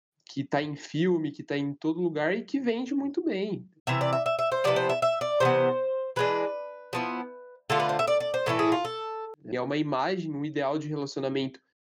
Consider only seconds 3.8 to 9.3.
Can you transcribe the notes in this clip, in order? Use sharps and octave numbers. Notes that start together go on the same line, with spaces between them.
C3 E3 E5
D5
E5
E5
E5
C5
C3 F3 B3 E4 D5
C5
E5
E5
D5
C3 E3 B3 C5
E3 G#3 D4 B4
F3 B3 E4
D3 A3 D4 F4 A4
B4
C5
E5
D5
D5
C5
A2 E3 A3 E4 A4
G#4
F4
A4